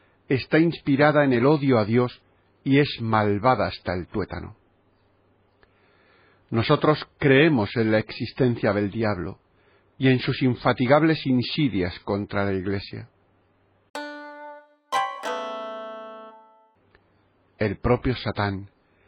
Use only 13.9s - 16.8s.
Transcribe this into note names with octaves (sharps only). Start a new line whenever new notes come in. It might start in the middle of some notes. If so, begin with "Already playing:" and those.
D4
C#5 G5 B5 C6
C#3 A3 B3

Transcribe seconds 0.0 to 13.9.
está inspirada en el odio a Dios y es malvada hasta el tuétano. Nosotros creemos en la existencia del diablo y en sus infatigables insidias contra la Iglesia.